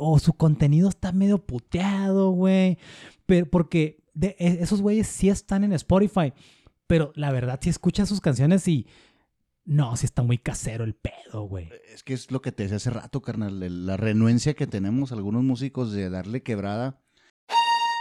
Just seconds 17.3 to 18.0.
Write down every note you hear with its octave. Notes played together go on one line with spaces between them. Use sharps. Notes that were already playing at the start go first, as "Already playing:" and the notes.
A#5